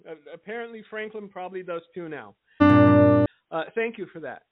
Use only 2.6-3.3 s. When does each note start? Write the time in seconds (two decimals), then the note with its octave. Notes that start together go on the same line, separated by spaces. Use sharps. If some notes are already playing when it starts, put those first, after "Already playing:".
Already playing: G2 G3 C4 D4
2.69 A#2
2.87 G3